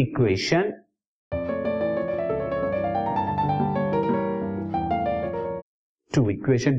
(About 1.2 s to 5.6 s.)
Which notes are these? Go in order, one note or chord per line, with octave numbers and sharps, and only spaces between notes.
F2 D5
A3 C#5
A3 D5
E3 D5
F3 C#5
D5
F3
E5
C#2 A4
C#5
F3
C#5
G2 C#5
D5
E3
F5
A#3 G5
G2 A#5
A5
D2 A5
A5
D3
G5
G3
G3 C#5
E3 A#4
A#4
G3 C#5
A#3
G2
E3
E2 G5
A3 F5
E2 D5
F3 C#5
A#4
F3
C#5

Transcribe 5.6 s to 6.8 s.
two equation